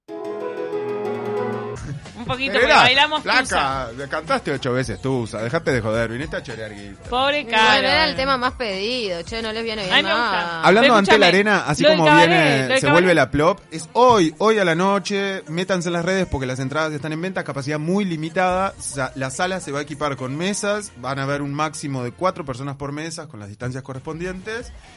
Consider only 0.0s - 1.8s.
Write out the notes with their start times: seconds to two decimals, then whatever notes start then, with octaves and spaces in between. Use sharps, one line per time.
0.08 G#3 E4
0.19 F#4
0.25 G#3
0.30 A#4
0.40 F#3 B4
0.57 E3 G#4
0.73 B2 G#4
0.89 G#2
0.95 G#4
1.04 A#2 F#4
1.14 G#2
1.21 G#4
1.25 G#2
1.36 A#2 B4
1.53 A#2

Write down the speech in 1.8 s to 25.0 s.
Un poquito, porque Era, bailamos Tusa. Flaca, cantaste ocho veces Tusa, dejate de joder, viniste a chorear guita. Pobre Y Carol. Bueno, era el tema más pedido. Che, no les viene bien A mí me gusta. más. Hablando Pero ante la arena, así lo del como cabaret, lo viene, del se cabaret. vuelve la plop, es hoy, hoy a la noche, métanse en las redes porque las entradas están en venta, capacidad muy limitada, Sa- la sala se va a equipar con mesas, van a haber un máximo de cuatro personas por mesa con las distancias correspondientes